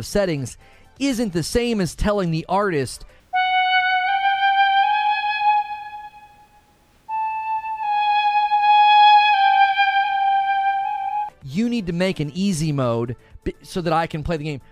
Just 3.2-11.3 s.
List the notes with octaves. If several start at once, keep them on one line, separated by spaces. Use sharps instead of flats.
F#5
G5
G#5
A5
G#5
G#5
G5
G#5
G5
G#5
G5
G#5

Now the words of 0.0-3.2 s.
settings isn't the same as telling the artist